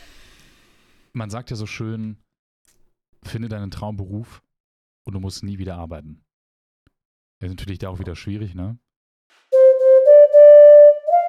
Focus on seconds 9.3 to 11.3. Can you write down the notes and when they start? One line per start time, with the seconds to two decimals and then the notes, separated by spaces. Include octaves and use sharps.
9.53 C5
9.79 C5
10.05 D5
10.33 D5
11.07 D#5
11.11 F5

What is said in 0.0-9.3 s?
Man sagt ja so schön, finde deinen Traumberuf und du musst nie wieder arbeiten. Ist natürlich da auch wieder schwierig, ne?